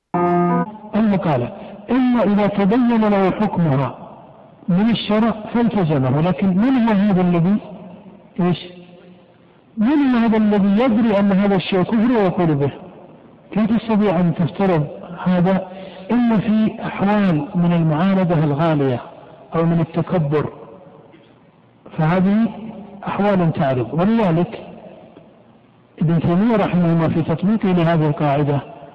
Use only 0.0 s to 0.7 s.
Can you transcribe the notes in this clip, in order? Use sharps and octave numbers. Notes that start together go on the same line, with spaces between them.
F3
B3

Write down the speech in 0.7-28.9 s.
المقالة إلا إذا تبين له حكمها من الشرع فالتزمه لكن من هو هذا الذي إيش؟ من هذا الذي يدري أن هذا الشيء كفر ويقول به؟ كيف تستطيع أن تفترض هذا إما في أحوال من المعاندة الغالية أو من التكبر فهذه أحوال تعرض ولذلك ابن تيمية رحمه الله في تطبيقه لهذه القاعدة